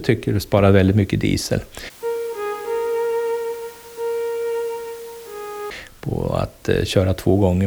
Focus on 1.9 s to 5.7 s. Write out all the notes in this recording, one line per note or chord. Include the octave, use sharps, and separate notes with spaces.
A#4
G#4
A#4
A#4
G#4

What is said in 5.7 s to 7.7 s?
på att eh, köra två gånger